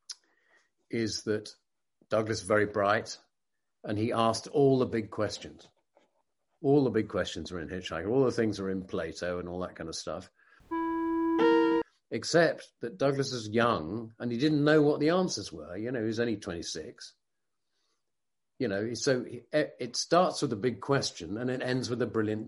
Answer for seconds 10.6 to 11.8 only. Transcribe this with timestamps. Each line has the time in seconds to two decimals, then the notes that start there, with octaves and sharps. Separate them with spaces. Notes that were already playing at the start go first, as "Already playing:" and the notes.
10.71 E4
11.39 A#4